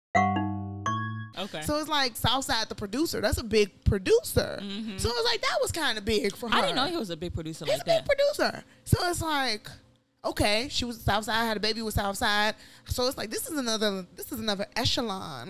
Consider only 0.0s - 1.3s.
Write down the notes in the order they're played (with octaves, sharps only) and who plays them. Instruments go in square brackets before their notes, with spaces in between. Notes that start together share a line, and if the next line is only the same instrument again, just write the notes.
[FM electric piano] G2 G3 [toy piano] F5 F#5 C#6
[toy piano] D#4
[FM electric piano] A2 G#6 [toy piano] C#6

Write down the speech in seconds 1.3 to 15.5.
Okay. So it's like Southside, the producer. That's a big producer. So it was like that was kind of big for her. Mm-hmm. I didn't know he was a big producer He's like a big that. producer. So it's like, okay, she was Southside, had a baby with Southside. So it's like this is another this is another echelon.